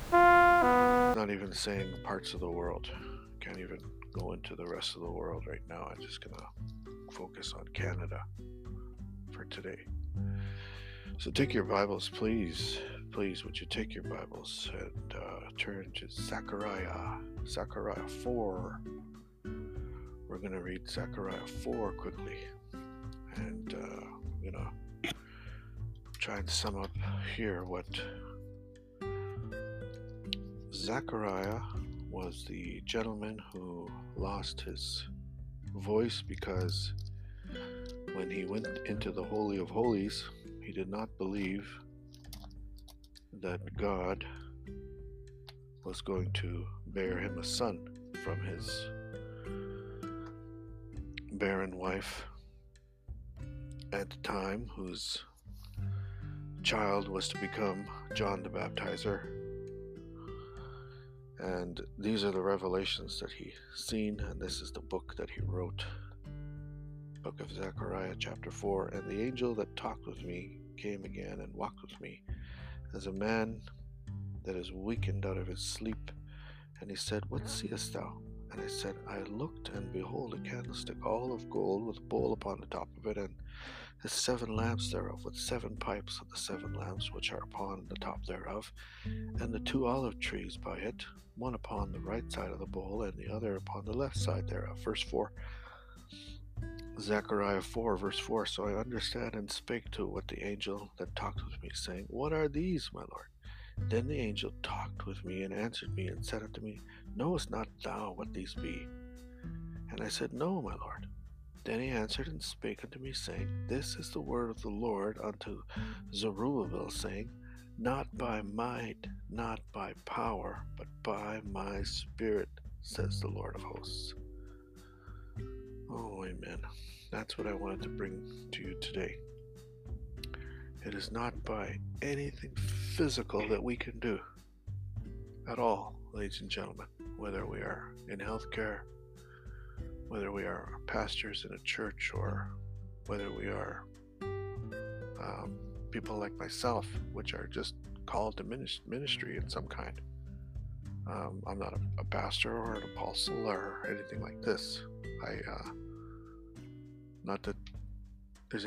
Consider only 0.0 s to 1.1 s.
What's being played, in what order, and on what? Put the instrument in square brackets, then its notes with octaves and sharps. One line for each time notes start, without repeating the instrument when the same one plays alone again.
[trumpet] F4
B3